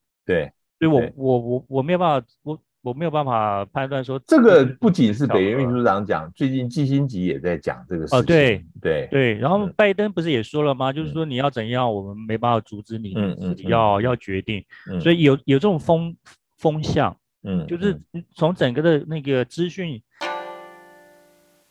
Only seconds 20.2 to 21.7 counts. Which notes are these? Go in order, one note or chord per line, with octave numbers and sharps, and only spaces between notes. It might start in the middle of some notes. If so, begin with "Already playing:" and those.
D3 F3 G3 D4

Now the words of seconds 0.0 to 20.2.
对。所以我我我我没有办法，我我没有办法判断说这个不仅是北约秘书长讲，最近基辛吉也在讲这个事情。哦，对对对，然后拜登不是也说了吗？就是说你要怎样，我们没办法阻止你，自己要要决定。所以有有这种风风向，嗯，就是从整个的那个资讯